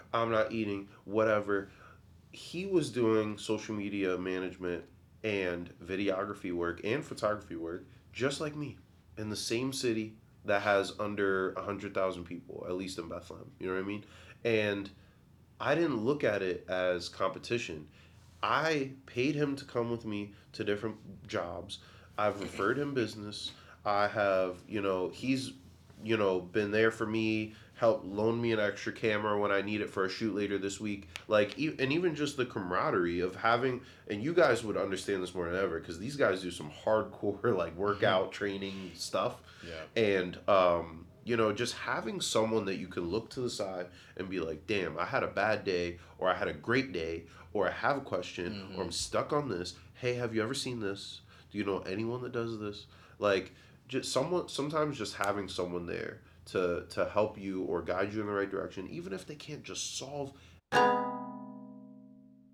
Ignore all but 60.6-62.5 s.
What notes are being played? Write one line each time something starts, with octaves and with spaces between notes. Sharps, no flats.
C3 G#3 B3 A#5